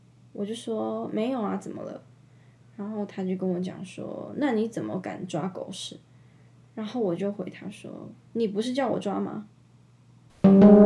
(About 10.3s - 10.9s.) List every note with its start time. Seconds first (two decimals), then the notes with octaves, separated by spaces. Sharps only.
10.44 G3
10.62 G#3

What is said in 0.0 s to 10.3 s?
我就说：“没有啊，怎么了？”然后他就跟我讲说：“那你怎么敢抓狗屎？”然后我就回他说：“你不是叫我抓吗？”